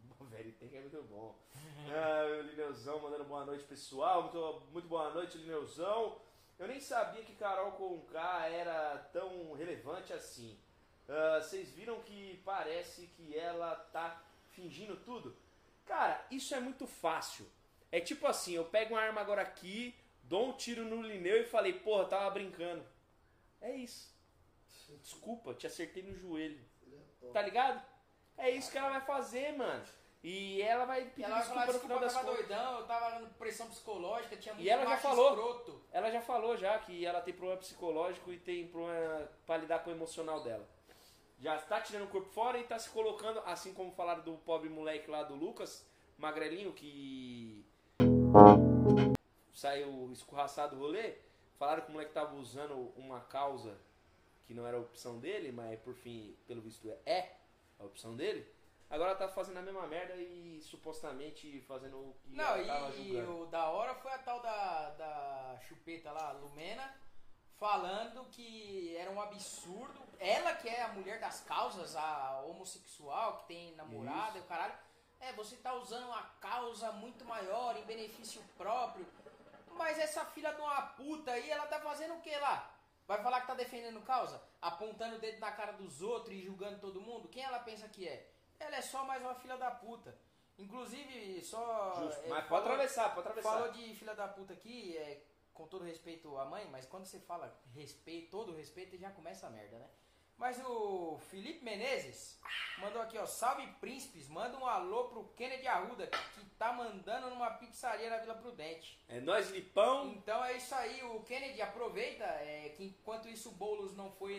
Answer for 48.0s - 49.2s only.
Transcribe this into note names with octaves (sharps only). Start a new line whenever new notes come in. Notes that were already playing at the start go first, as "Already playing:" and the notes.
Already playing: E2 B2 G#3
E2 G#2 B2 A3 D4
C3 G#3 B3